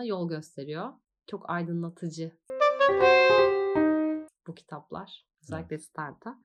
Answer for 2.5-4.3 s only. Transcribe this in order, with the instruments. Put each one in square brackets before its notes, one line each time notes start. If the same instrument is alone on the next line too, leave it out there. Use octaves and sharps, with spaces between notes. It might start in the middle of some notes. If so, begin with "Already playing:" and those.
Already playing: [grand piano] C4
[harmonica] D5
C#5
[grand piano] G4
[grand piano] F#4 [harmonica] C5
[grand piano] G#4
G4
D#4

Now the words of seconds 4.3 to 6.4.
bu kitaplar. Özellikle Siddhartha.